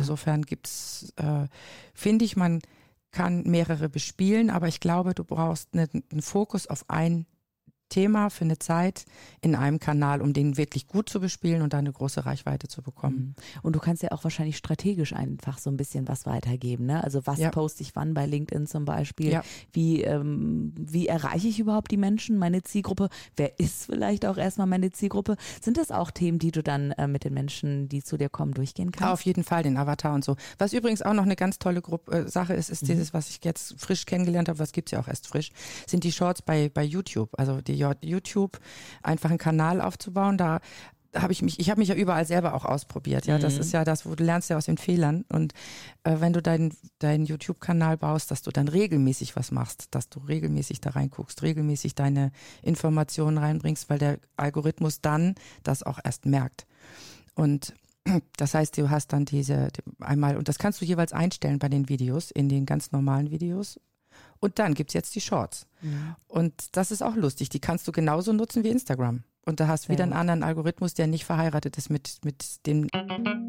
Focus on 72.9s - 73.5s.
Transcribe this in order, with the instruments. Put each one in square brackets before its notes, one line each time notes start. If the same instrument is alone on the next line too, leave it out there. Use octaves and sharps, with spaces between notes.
[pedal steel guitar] F#3 [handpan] G3
[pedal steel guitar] F#3
[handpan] A#3
[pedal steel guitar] G#3